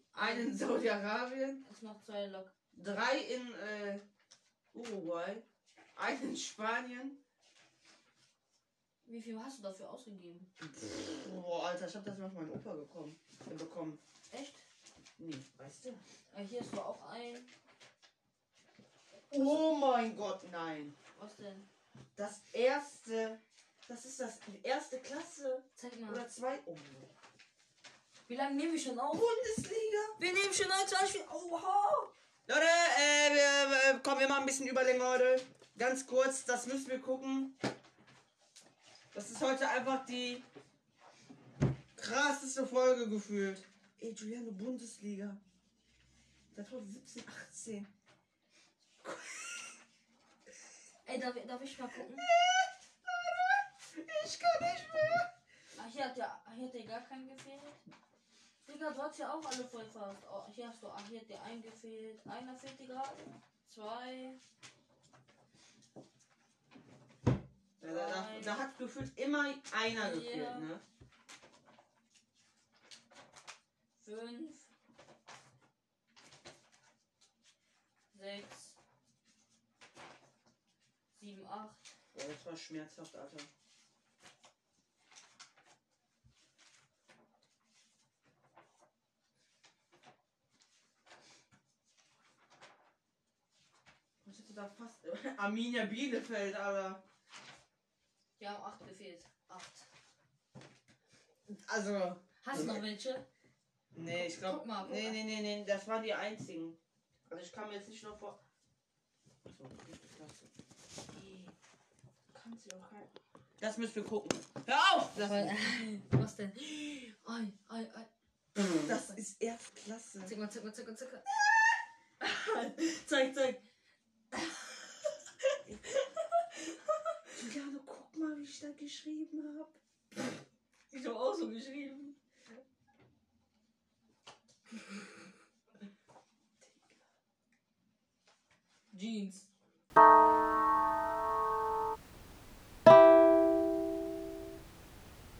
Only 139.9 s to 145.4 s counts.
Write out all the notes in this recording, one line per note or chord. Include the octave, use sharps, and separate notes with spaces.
A3 D#4
E4 G4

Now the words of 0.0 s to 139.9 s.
Einen in Saudi-Arabien. Jetzt noch zwei locker. Drei in äh, Uruguay, einen in Spanien. Wie viel hast du dafür ausgegeben? Boah, Alter, ich hab das noch meinen Opa gekommen, äh, bekommen. Echt? Nee, weißt du? Äh, hier hast du auch ein. Oh mein Gott, nein. Was denn? Das erste Das ist das erste Klasse. Zeig mal. Oder zwei. Oh. Wie lange nehme ich schon auf? Bundesliga. Wir nehmen schon 20 Oha! Leute, äh, wir, äh, komm, wir machen ein bisschen Überlänge heute. Ganz kurz, das müssen wir gucken. Das ist heute einfach die krasseste Folge gefühlt. Ey, Giuliano, Bundesliga. Das war 17, 18. Ey, darf, darf ich mal gucken? Ich kann nicht mehr. Ach, hier hat ja, hier hat ja gar keinen gefehlt. Digga, du hast ja auch alle voll fast. Oh, hier hast du, ach, hier hat dir ein gefehlt. Einer fehlt dir gerade. Zwei. Da, da, da, da hat gefühlt immer einer Ja. gefehlt, ne? fünf, sechs, sieben, acht, Ja, das war schmerzhaft, Alter. Da fast. Arminia Bielefeld, Alter. Wir haben acht gefehlt. Acht. Also. Hast du noch welche? Nee, ich glaube. Guck mal, guck Nee, nee, nee, nee, das waren die einzigen. Also ich kann mir jetzt nicht noch vor. Achso. Die kannst du auch kein. Das müssen wir gucken. Hör auf! Das, Was denn? Ei, ei, ei. das ist Erstklasse. Zeig mal, zeig mal, zeig mal, zeig mal. zeig, zeig. Juliane, guck mal, wie ich da geschrieben habe. Ich habe auch so geschrieben. Jeans.